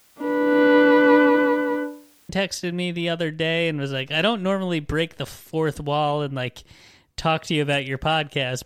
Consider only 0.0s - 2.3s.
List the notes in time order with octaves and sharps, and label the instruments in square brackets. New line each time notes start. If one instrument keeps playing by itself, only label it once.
[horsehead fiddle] D4 B4